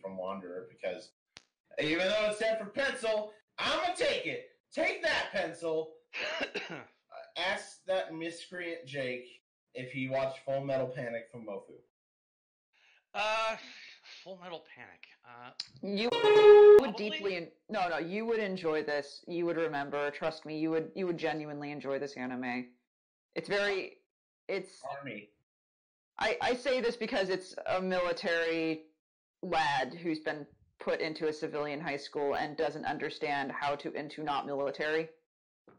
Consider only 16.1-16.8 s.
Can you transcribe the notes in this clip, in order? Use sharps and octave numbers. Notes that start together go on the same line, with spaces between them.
A#4
G#4
G#4